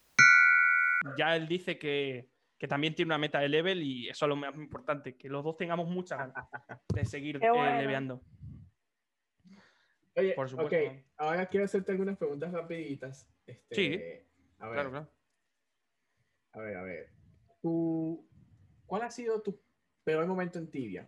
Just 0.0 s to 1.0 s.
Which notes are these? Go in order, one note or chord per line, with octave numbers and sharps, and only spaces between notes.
F6 F#6 B6 C#7 D7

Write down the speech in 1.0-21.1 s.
ya él dice que, que también tiene una meta de level y eso es lo más importante, que los dos tengamos muchas ganas de seguir eh, bueno. leveando. Oye, por supuesto. ok, ahora quiero hacerte algunas preguntas rapiditas. Este, Sí. A ver, Claro, claro. a ver, a ver. Tú- ¿Cuál ha sido tu peor momento en tibia?